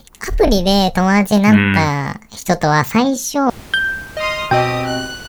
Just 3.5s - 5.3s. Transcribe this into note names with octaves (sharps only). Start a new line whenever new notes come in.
G6
D#5 C6 D#6 F6
B2 C4 G4 D#5 G5 D#6
F#6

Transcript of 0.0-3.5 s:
アプリで友達になった人とは最初、